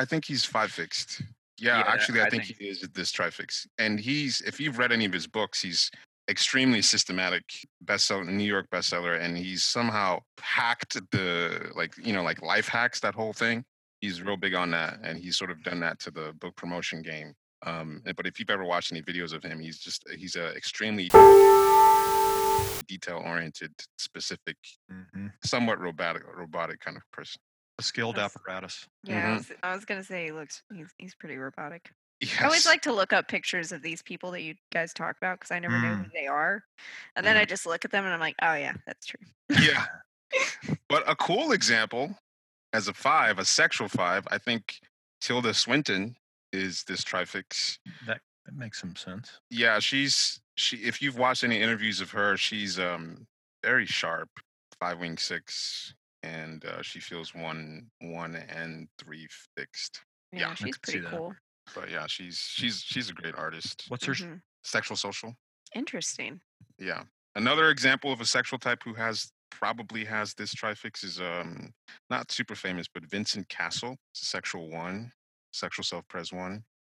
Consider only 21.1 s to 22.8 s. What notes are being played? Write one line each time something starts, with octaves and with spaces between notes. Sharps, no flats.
G4 A4